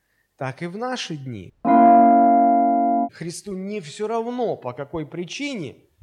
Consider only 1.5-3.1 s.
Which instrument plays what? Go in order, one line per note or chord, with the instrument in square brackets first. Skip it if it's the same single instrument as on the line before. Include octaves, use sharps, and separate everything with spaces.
[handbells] A#3 C#4 E4 F5